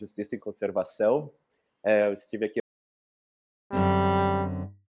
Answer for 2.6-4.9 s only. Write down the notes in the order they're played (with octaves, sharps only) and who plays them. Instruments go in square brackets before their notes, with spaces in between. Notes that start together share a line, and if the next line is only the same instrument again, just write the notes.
[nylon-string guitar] F#2 D3 C4 [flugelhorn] G3